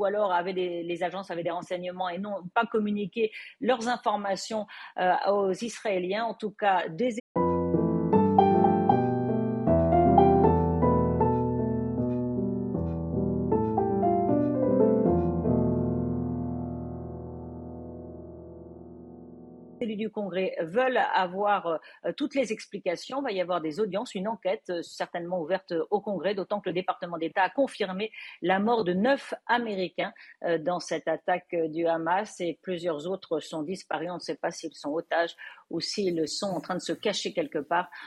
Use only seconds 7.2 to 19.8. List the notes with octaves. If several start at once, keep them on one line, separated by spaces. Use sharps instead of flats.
F2 B4 B5
E3 A3
G2 A4 A5
G4 G5
F3 A3
G4 G5
B2 G4 G5
A3
E2 E4 E5
F4 F5
C3 G3
G4 G5
E2 A4 A5
B2 A3 B4 B5
B2 A4 A5
A3
B2
G3
E2
B2 G3
A2 A4 A5
G4 G5
G3
F4 F5
B2 D4 D5
C5
B4
G3 C4 C5
A3 A4
E2 F3 F4
B2 A3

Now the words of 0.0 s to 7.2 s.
alors avaient les agences avaient des renseignements et n'ont pas communiqué leurs informations aux Israéliens? En tout cas, des